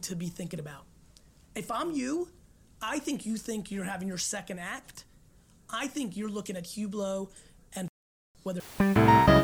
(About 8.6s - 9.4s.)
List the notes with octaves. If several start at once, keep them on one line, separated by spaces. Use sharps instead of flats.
G3
C2 A2 E4 A4
A#5
C#2 C#3 F#3 G3 E4 D#5